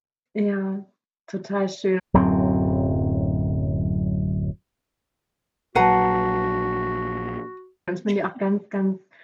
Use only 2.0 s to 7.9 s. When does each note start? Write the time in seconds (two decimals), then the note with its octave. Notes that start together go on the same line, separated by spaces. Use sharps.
2.14 D1 F#2 F#3 C4
5.75 A#1 F#3 F#4 B4 F#5 A5 A#5 C7